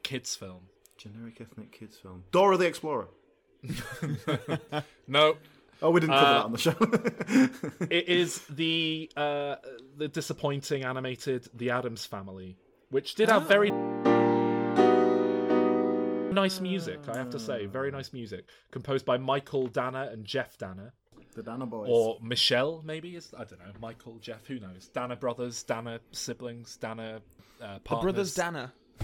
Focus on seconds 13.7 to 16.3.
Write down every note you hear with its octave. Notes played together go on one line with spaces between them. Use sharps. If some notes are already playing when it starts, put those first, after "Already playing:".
Already playing: A#2 G3 A#3 D4 G4
A#2 G3 A#3 D4 G4
G3 B3 D#4 F#4
G3 B3 D#4 F#4